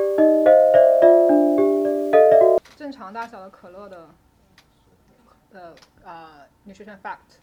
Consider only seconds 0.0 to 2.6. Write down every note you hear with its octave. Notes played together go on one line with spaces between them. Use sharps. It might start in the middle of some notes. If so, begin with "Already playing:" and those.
Already playing: G4 D5
D#4 D#5
C5 D#5 F5
C5 D5 E5
F4 D5 E5
D4
G4
D5
A4 D#5 F5
D5 E5
F#4